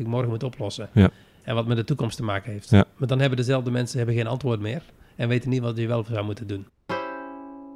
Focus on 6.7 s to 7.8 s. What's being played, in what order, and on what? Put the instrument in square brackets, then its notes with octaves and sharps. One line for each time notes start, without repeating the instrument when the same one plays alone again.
[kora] C#4 E4 G4 C5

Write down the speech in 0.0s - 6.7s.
ik morgen moet oplossen. Ja. En wat met de toekomst te maken heeft. Ja. Maar dan hebben dezelfde mensen hebben geen antwoord meer. En weten niet wat je wel zou moeten doen.